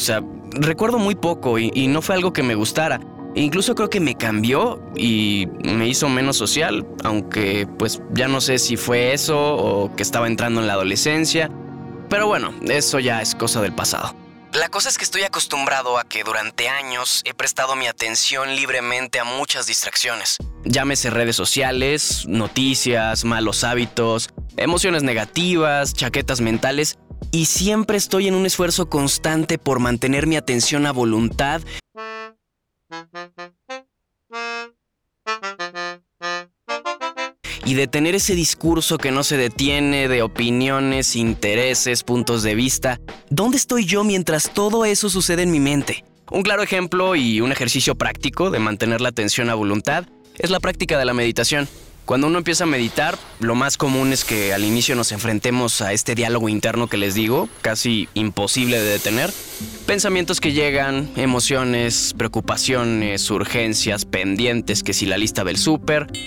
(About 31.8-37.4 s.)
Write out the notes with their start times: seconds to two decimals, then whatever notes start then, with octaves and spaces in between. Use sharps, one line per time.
31.97 A3
32.91 E3
33.15 F3
33.38 F3
33.70 C4
34.33 A#3
35.27 A3
35.43 G3
35.60 F3
35.75 F3
36.22 F3
36.69 A#3 D4
36.85 D4 F4
37.01 C4 E4
37.17 C4 E4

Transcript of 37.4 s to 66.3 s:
y detener ese discurso que no se detiene de opiniones, intereses, puntos de vista. ¿Dónde estoy yo mientras todo eso sucede en mi mente? Un claro ejemplo y un ejercicio práctico de mantener la atención a voluntad es la práctica de la meditación. Cuando uno empieza a meditar, lo más común es que al inicio nos enfrentemos a este diálogo interno que les digo, casi imposible de detener. Pensamientos que llegan, emociones, preocupaciones, urgencias, pendientes, que si la lista del súper,